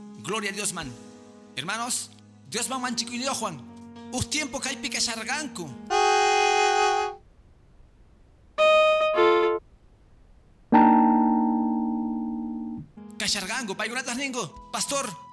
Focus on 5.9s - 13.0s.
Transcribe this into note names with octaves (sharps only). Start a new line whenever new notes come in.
F#4 G#4 G5
D#5
F4 A4
A#3 D4 D#4 G5 A5 A#5